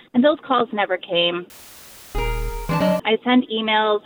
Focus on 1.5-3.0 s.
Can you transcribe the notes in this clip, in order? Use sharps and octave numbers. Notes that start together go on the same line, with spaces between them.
D#1 G#4 A#4
E3 G#3 D4 A5
F#3 D4 D#5